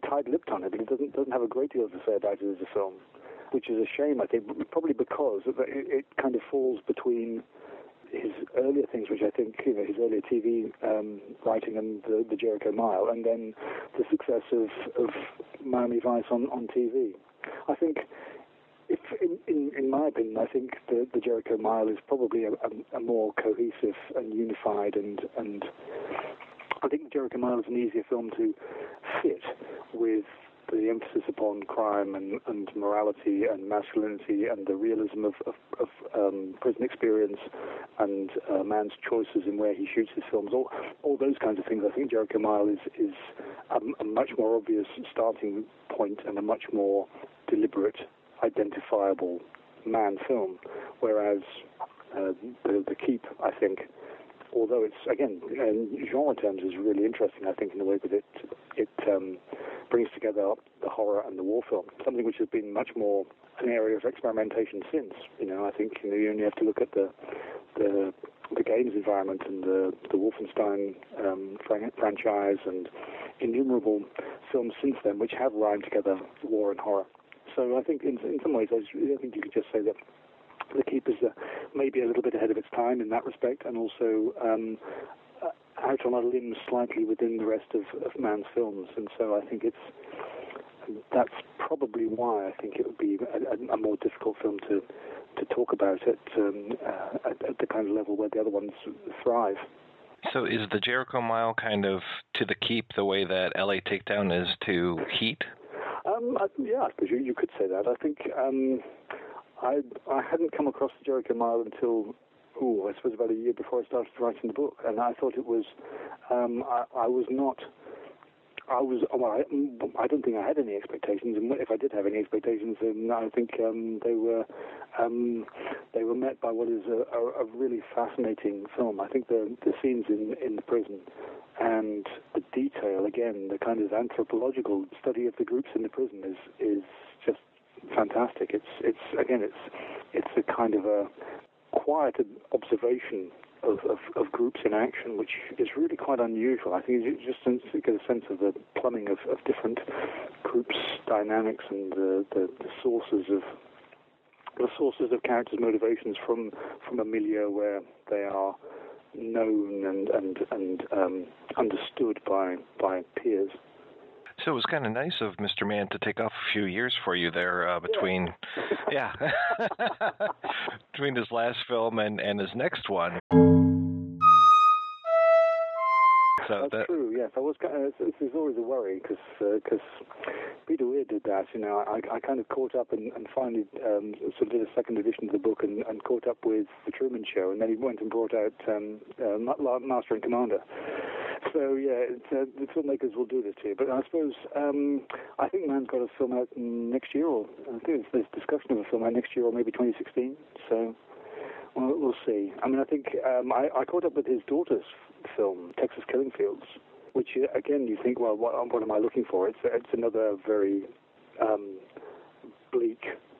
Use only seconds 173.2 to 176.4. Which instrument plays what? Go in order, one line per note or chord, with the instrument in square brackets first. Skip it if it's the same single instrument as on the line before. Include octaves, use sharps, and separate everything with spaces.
[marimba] G2 E3 C4 A4
[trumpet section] D#6
E5
C6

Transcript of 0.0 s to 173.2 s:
tight-lipped on it, but he doesn't, doesn't have a great deal to say about it as a film, which is a shame, I think, probably because it, it kind of falls between his earlier things, which I think, you know, his earlier TV um, writing and the, the, Jericho Mile, and then the success of, of Miami Vice on, on TV. I think in, in, in, my opinion, I think the, the Jericho Mile is probably a, a, a, more cohesive and unified, and and I think the Jericho Mile is an easier film to fit with the emphasis upon crime and, and morality and masculinity and the realism of, of, of um, prison experience and uh, Mann's choices in where he shoots his films, all, all those kinds of things. I think Jericho Mile is, is a, a much more obvious starting point and a much more deliberate identifiable Mann film, whereas uh, the, the Keep, I think, although it's again in genre terms is really interesting, I think in the way that it it um, brings together the horror and the war film, something which has been much more an area of experimentation since. You know, I think you, know, you only have to look at the the the games environment and the the Wolfenstein um, franchise and innumerable films since then, which have rhymed together war and horror. So I think in, in some ways, I, I think you could just say that the keeper's uh, maybe a little bit ahead of its time in that respect, and also um, uh, out on a limb slightly within the rest of, of Mann's films. And so I think it's that's probably why I think it would be a, a more difficult film to to talk about at, um, uh, at, at the kind of level where the other ones thrive. So is the Jericho Mile kind of to the keep the way that LA Takedown is to Heat? Um, I, yeah, I you, you could say that. I think um, I I hadn't come across the Jericho Mile until oh, I suppose about a year before I started writing the book, and I thought it was um, I, I was not. I was well. I, I, don't think I had any expectations, and if I did have any expectations, then I think um, they were um, they were met by what is a, a, a, really fascinating film. I think the the scenes in in the prison and the detail, again, the kind of anthropological study of the groups in the prison is is just fantastic. It's it's again, it's it's a kind of a quiet observation of, of, of, groups in action, which is really quite unusual. I think you just get a sense of the plumbing of, of different groups' dynamics and the, the, the, sources of the sources of characters' motivations from from a milieu where they are known and and and um, understood by by peers. So it was kind of nice of Mr. Mann to take off a few years for you there uh, between, yeah, between his last film and, and his next one.